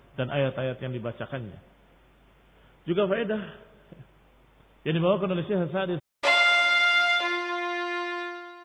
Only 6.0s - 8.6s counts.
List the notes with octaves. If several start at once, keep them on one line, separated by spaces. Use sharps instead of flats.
F5
F4